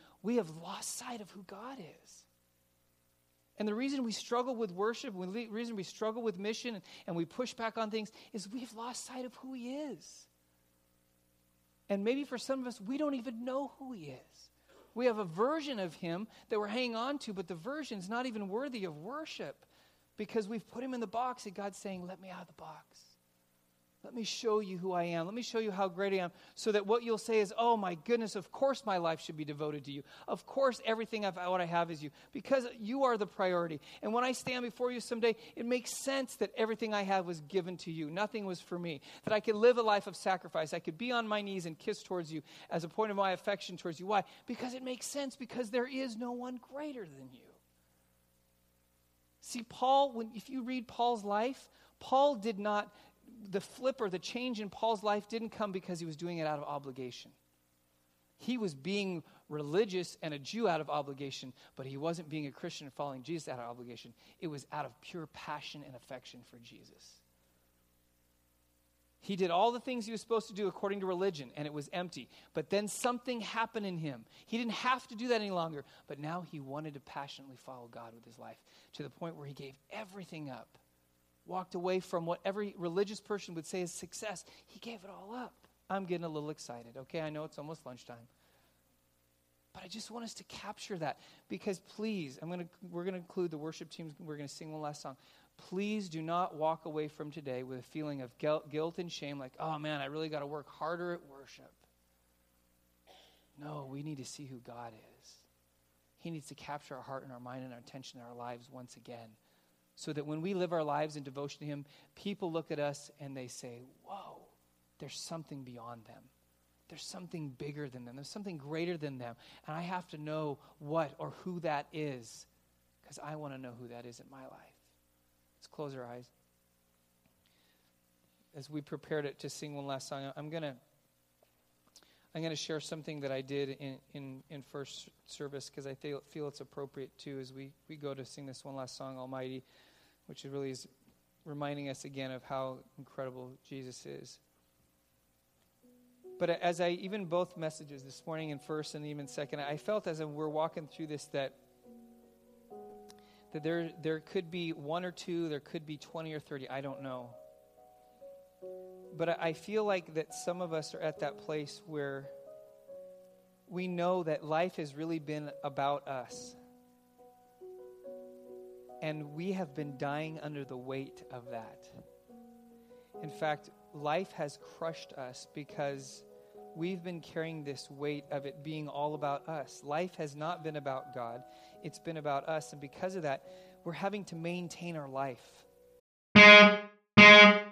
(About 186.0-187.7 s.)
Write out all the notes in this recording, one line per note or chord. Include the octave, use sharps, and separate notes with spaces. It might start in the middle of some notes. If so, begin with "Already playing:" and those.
G#3
G#3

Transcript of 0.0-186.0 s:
we have lost sight of who God is. And the reason we struggle with worship, the reason we struggle with mission, and we push back on things is we've lost sight of who He is. And maybe for some of us, we don't even know who He is. We have a version of Him that we're hanging on to, but the version's not even worthy of worship because we've put Him in the box, and God's saying, Let me out of the box. Let me show you who I am. Let me show you how great I am. So that what you'll say is, oh my goodness, of course my life should be devoted to you. Of course everything of what I have is you. Because you are the priority. And when I stand before you someday, it makes sense that everything I have was given to you. Nothing was for me. That I could live a life of sacrifice. I could be on my knees and kiss towards you as a point of my affection towards you. Why? Because it makes sense. Because there is no one greater than you. See, Paul, when, if you read Paul's life, Paul did not the flip or the change in Paul's life didn't come because he was doing it out of obligation. He was being religious and a Jew out of obligation, but he wasn't being a Christian and following Jesus out of obligation. It was out of pure passion and affection for Jesus. He did all the things he was supposed to do according to religion, and it was empty. But then something happened in him. He didn't have to do that any longer, but now he wanted to passionately follow God with his life to the point where he gave everything up walked away from what every religious person would say is success. He gave it all up. I'm getting a little excited, okay? I know it's almost lunchtime. But I just want us to capture that because please, I'm gonna, we're going to include the worship team. We're going to sing one last song. Please do not walk away from today with a feeling of guilt and shame like, oh man, I really got to work harder at worship. No, we need to see who God is. He needs to capture our heart and our mind and our attention in our lives once again so that when we live our lives in devotion to Him, people look at us and they say, Whoa, there's something beyond them. there's something bigger than them, there's something greater than them. And I have to know what or who that is because I want to know who that is in my life. Let's close our eyes. As we prepared it to sing one last song, I'm going to. I'm going to share something that I did in, in, in first service because I feel, feel it's appropriate too as we, we go to sing this one last song, Almighty, which really is reminding us again of how incredible Jesus is. But as I, even both messages this morning and first and even second, I felt as we're walking through this that that there, there could be one or two, there could be 20 or 30, I don't know. But I feel like that some of us are at that place where we know that life has really been about us. And we have been dying under the weight of that. In fact, life has crushed us because we've been carrying this weight of it being all about us. Life has not been about God, it's been about us. And because of that, we're having to maintain our life.